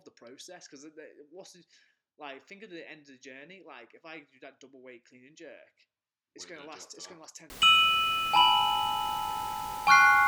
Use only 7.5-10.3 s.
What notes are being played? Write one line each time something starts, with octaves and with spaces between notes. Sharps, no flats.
E6 D#7 F#7
G#5 A5 B5 F#7
G#5 C#6 F6 F#6 C7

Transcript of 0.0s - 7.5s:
the process because what's the, like, think of the end of the journey. Like, if I do that double weight clean and jerk, it's What are you going to last. It's going to last ten